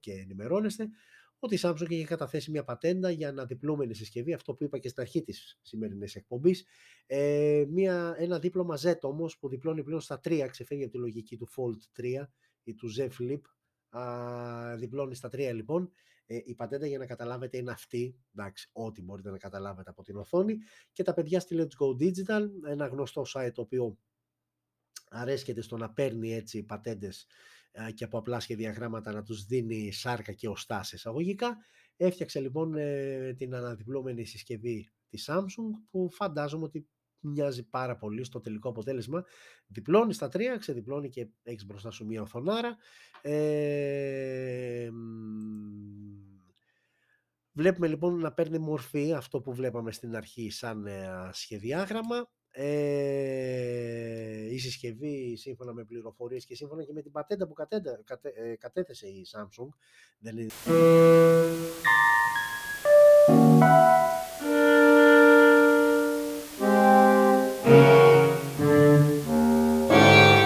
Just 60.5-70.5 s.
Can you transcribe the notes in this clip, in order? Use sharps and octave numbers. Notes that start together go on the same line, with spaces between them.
E3
A#5 C6 D6 A6 A#6
G#6
D5
D#3 A#3 C#4 F#4
E5 F#5 B5
D4 A#4
G#3 C4 G4
C#3 E3 F#4 A#4
D3
D#2
G#2 D3 A3 C#4 E4 G4 C#6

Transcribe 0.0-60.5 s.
και ενημερώνεστε, ότι η Samsung είχε καταθέσει μια πατέντα για αναδιπλούμενη συσκευή, αυτό που είπα και στην αρχή της σημερινής εκπομπής, ε, μια, ένα δίπλωμα Z όμως που διπλώνει πλέον στα 3, ξεφεύγει από τη λογική του Fold 3 ή του Z Flip, α, διπλώνει στα 3 λοιπόν. Ε, η πατέντα για να καταλάβετε είναι αυτή, εντάξει, ό,τι μπορείτε να καταλάβετε από την οθόνη. Και τα παιδιά στη Let's Go Digital, ένα γνωστό site το οποίο αρέσκεται στο να παίρνει έτσι πατέντες και από απλά σχεδιαγράμματα να τους δίνει σάρκα και οστά σε εισαγωγικά. Έφτιαξε λοιπόν ε, την αναδιπλώμενη συσκευή της Samsung που φαντάζομαι ότι μοιάζει πάρα πολύ στο τελικό αποτέλεσμα. Διπλώνει στα τρία, ξεδιπλώνει και έχεις μπροστά σου μία οθονάρα. Ε, βλέπουμε λοιπόν να παίρνει μορφή αυτό που βλέπαμε στην αρχή σαν ε, σχεδιάγραμμα ε, η συσκευή σύμφωνα με πληροφορίες και σύμφωνα και με την πατέντα που κατέντα, ε, κατέθεσε η Samsung, δεν είναι